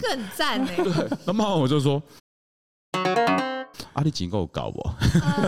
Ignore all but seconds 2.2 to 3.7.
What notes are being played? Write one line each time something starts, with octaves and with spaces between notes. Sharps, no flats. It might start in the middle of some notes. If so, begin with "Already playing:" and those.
F#3
F#3
A#3
F#2
C4